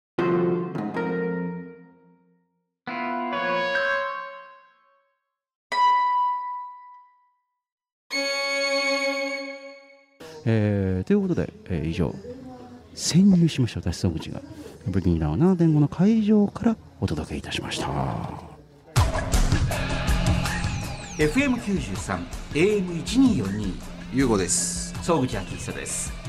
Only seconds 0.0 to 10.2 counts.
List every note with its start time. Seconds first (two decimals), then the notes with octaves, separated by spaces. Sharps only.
0.19 C2 D3 F3 F4 F#4 C5
0.75 D2 G#2
0.94 F2 A#4
2.87 B3 E4 F4
3.33 F3 A#3 B4 C#5
3.75 C6 E6 G6
5.72 B5
8.11 C#4 C#7